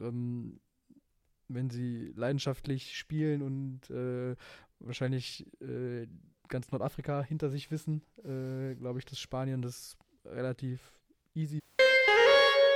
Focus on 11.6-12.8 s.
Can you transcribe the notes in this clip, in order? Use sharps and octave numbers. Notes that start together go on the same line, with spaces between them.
C5
G#4
A#4
C#5